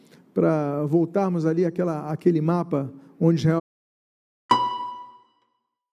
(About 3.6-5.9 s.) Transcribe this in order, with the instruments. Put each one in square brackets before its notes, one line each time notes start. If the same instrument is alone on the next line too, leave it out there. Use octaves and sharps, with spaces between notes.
[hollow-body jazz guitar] B5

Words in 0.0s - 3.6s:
Para voltarmos ali aquela, aquele mapa onde Israel